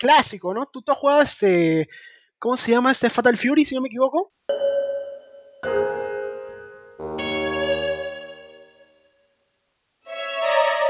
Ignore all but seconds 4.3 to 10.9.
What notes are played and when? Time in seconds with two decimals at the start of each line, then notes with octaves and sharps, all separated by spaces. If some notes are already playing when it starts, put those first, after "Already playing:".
4.49 C#5
5.63 G#4 A#4 C5 F#6
6.99 D#2
7.19 C#5
10.09 C#5 E5
10.41 D5 D#5 A#5